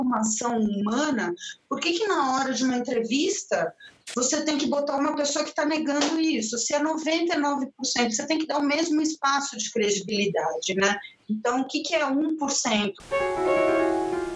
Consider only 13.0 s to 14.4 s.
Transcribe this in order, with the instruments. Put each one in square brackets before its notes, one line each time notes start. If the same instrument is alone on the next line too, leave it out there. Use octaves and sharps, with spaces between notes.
[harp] G4 A4 [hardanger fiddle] C#5
[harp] F#4 G#4
E4 F#4
[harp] D#4 F4 [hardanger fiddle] C#5
[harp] E4 F#4
F4 G4
F#4 G#4
F4 G4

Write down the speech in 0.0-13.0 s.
uma ação humana, por que, que na hora de uma entrevista você tem que botar uma pessoa que está negando isso? Se é 99%, você tem que dar o mesmo espaço de credibilidade, né? Então, o que, que é 1%?